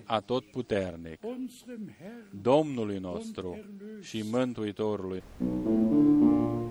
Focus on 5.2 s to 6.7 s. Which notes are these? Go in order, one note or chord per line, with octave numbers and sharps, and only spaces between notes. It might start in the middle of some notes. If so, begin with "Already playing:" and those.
B1
A2
D3
A#2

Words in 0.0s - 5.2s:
Atotputernic, Domnului nostru și Mântuitorului